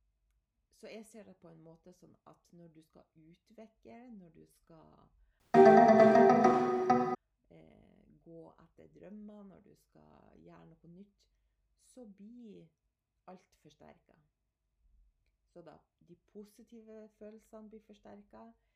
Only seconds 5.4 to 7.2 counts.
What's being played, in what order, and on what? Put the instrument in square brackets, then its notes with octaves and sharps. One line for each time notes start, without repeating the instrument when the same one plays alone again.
[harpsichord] A#3 [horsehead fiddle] G4
[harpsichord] A3
A#3
A3
[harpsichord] A3 [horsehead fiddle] G4
[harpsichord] A#3
B3
[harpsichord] B3 [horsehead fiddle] F#4
[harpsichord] B3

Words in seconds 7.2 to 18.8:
eh, gå etter drømmer, når du skal gjøre noe nytt, så blir alt forsterka. Så da de positive følelsene blir forsterka,